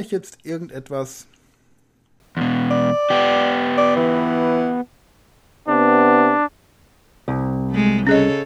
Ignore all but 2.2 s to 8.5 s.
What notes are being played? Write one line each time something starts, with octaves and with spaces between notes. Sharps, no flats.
E2 B2
D5
B3 G4
D5
E3
C3 B3 D4
C2
G#3 A3
C#3 C#4 G#4 A4 C#5 D#5